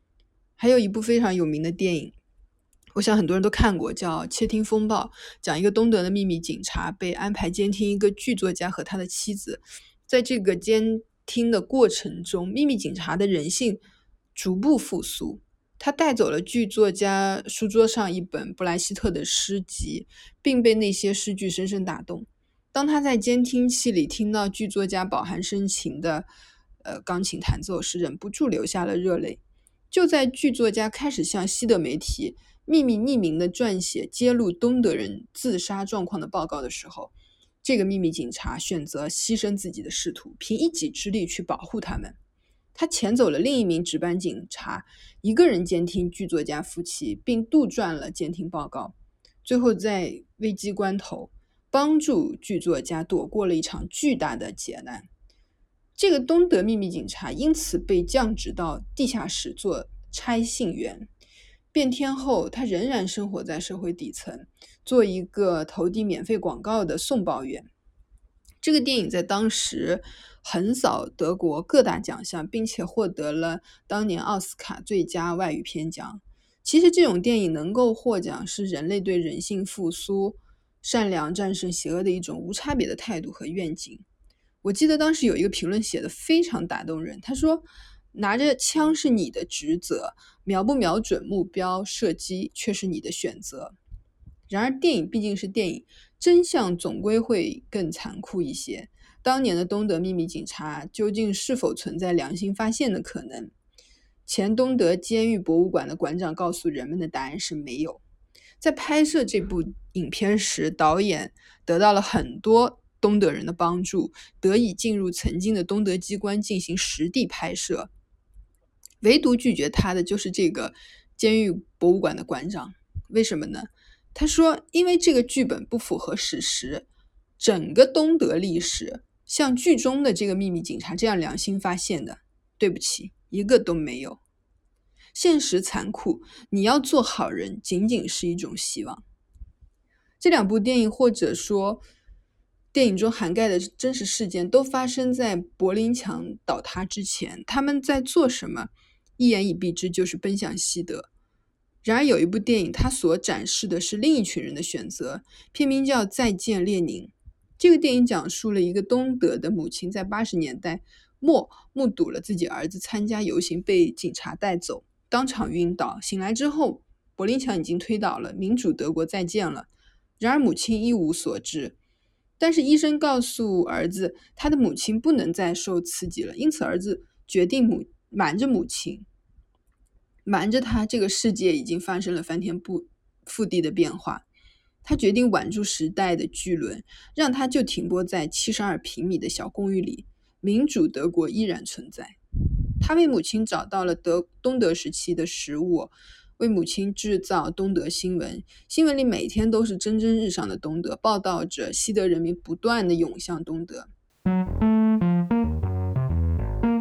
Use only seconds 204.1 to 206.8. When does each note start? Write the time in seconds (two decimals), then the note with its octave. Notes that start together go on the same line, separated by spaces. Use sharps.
204.26 F#3
204.47 E1
204.61 A3
205.01 F3
205.31 A#3
205.44 D#2
205.63 F#2
205.96 C3
206.10 E2
206.39 G#1
206.63 A#3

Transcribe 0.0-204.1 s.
还有一部非常有名的电影，我想很多人都看过，叫《窃听风暴》，讲一个东德的秘密警察被安排监听一个剧作家和他的妻子，在这个监听的过程中，秘密警察的人性逐步复苏。他带走了剧作家书桌上一本布莱希特的诗集，并被那些诗句深深打动。当他在监听器里听到剧作家饱含深情的呃钢琴弹奏时，忍不住流下了热泪。就在剧作家开始向西德媒体秘密匿名的撰写揭露东德人自杀状况的报告的时候，这个秘密警察选择牺牲自己的仕途，凭一己之力去保护他们。他遣走了另一名值班警察，一个人监听剧作家夫妻，并杜撰了监听报告。最后在危机关头，帮助剧作家躲过了一场巨大的劫难。这个东德秘密警察因此被降职到地下室做拆信员。变天后，他仍然生活在社会底层，做一个投递免费广告的送报员。这个电影在当时。横扫德国各大奖项，并且获得了当年奥斯卡最佳外语片奖。其实，这种电影能够获奖，是人类对人性复苏、善良战胜邪恶的一种无差别的态度和愿景。我记得当时有一个评论写的非常打动人，他说：“拿着枪是你的职责，瞄不瞄准目标射击却是你的选择。”然而，电影毕竟是电影，真相总归会更残酷一些。当年的东德秘密警察究竟是否存在良心发现的可能？前东德监狱博物馆的馆长告诉人们的答案是没有。在拍摄这部影片时，导演得到了很多东德人的帮助，得以进入曾经的东德机关进行实地拍摄。唯独拒绝他的就是这个监狱博物馆的馆长。为什么呢？他说：“因为这个剧本不符合史实，整个东德历史像剧中的这个秘密警察这样良心发现的，对不起，一个都没有。现实残酷，你要做好人仅仅是一种希望。”这两部电影或者说电影中涵盖的真实事件，都发生在柏林墙倒塌之前。他们在做什么？一言以蔽之，就是奔向西德。然而，有一部电影，它所展示的是另一群人的选择。片名叫《再见，列宁》。这个电影讲述了一个东德的母亲在八十年代末目睹了自己儿子参加游行被警察带走，当场晕倒。醒来之后，柏林墙已经推倒了，民主德国再见了。然而，母亲一无所知。但是，医生告诉儿子，他的母亲不能再受刺激了，因此，儿子决定母瞒着母亲。瞒着他，这个世界已经发生了翻天不覆地的变化。他决定挽住时代的巨轮，让它就停泊在七十二平米的小公寓里。民主德国依然存在。他为母亲找到了德东德时期的食物，为母亲制造东德新闻。新闻里每天都是蒸蒸日上的东德，报道着西德人民不断的涌向东德。